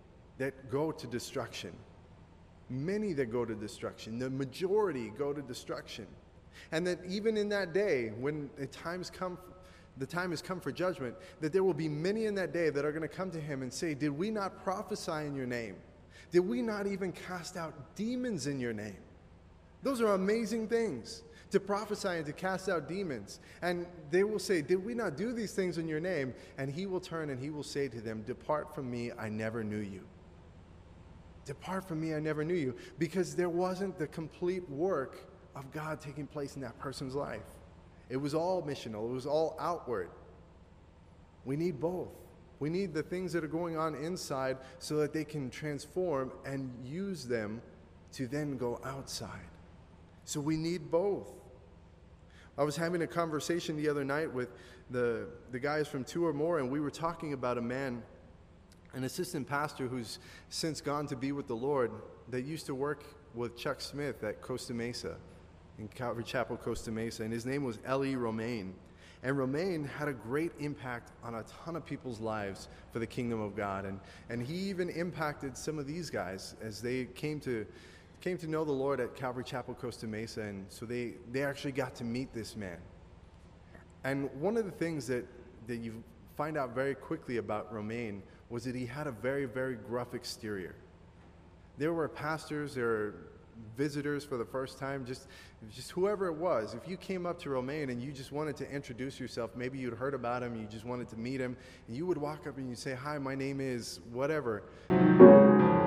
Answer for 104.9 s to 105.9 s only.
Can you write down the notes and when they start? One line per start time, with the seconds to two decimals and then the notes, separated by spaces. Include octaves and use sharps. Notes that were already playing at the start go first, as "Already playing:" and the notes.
Already playing: G#2 C3 F3 F#3
105.00 D#3
105.20 C#3 G#3 C#4 F#4 A#4
105.40 G#2
105.59 F2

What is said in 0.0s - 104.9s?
that go to destruction many that go to destruction. The majority go to destruction. And that even in that day, when the times come, the time has come for judgment, that there will be many in that day that are going to come to him and say, Did we not prophesy in your name? Did we not even cast out demons in your name? Those are amazing things to prophesy and to cast out demons. And they will say, Did we not do these things in your name? And he will turn and he will say to them, Depart from me, I never knew you. Depart from me, I never knew you, because there wasn't the complete work of God taking place in that person's life. It was all missional, it was all outward. We need both. We need the things that are going on inside so that they can transform and use them to then go outside. So we need both. I was having a conversation the other night with the, the guys from Two or More, and we were talking about a man, an assistant pastor who's since gone to be with the Lord, that used to work with Chuck Smith at Costa Mesa, in Calvary Chapel, Costa Mesa, and his name was L.E. Romaine. And Romaine had a great impact on a ton of people's lives for the kingdom of God. And, and he even impacted some of these guys as they came to, came to know the Lord at Calvary Chapel, Costa Mesa. And so they, they actually got to meet this man. And one of the things that, that you find out very quickly about Romaine was that he had a very, very gruff exterior. There were pastors, there were visitors for the first time, just, just whoever it was, if you came up to Romaine and you just wanted to introduce yourself, maybe you'd heard about him, you just wanted to meet him, and you would walk up and you say, Hi, my name is whatever,